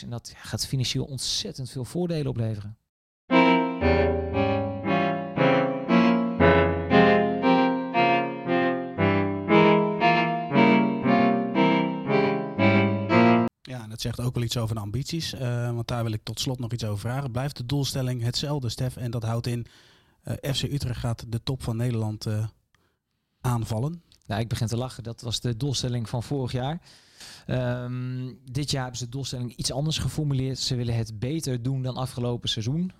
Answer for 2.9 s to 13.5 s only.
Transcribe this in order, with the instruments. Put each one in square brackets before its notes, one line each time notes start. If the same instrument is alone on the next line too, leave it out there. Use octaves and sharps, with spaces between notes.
[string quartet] F3 C4 E4 A#4
E2 C#3 G3
G#2 G3 C#4
E3 G3 C#4 F4
C#3 E3 G3 C4
F3 A#3 C#4 E4
F2 C#3 E3
C3 F3 G#3 C4 F4
F3 C4 G4 A#4
C#3 F3 A#3 F4
C3 F3 C4 F4
G2 E3 G3
E3 G#3 E4 A#4
E3 A#3 F4
C#3 G3 A#3 E4 A#4
C3 G3 A#3 C#4 F4
E3 G3 C4 E4 A#4
C#3 E3 G#3 E4 G4
G#2 G3 C#4 E4 G4
A#2 F3 A#3 E4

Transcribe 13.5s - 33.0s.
Ja, en dat zegt ook wel iets over de ambities. Uh, want daar wil ik tot slot nog iets over vragen. Blijft de doelstelling hetzelfde, Stef? En dat houdt in, uh, FC Utrecht gaat de top van Nederland aanvallen. Nou, ik begin te lachen. Dat was de doelstelling van vorig jaar. Um, dit jaar hebben ze de doelstelling iets anders geformuleerd. Ze willen het beter doen dan afgelopen seizoen.